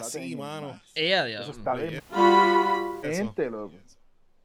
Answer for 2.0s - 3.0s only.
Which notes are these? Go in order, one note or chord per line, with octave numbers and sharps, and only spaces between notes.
G3 F4 F#4 B5